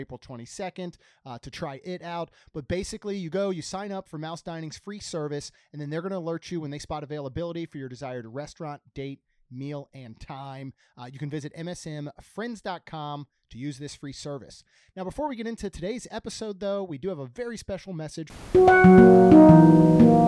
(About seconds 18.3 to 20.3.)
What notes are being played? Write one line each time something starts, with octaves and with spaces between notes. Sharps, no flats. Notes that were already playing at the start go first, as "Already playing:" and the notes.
F#4
F#5
F#3
A#3
D#4
E3
A#3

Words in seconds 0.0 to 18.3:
April 22nd uh, to try it out. But basically, you go, you sign up for Mouse Dining's free service, and then they're going to alert you when they spot availability for your desired restaurant, date, meal, and time. Uh, you can visit msmfriends.com to use this free service. Now, before we get into today's episode, though, we do have a very special message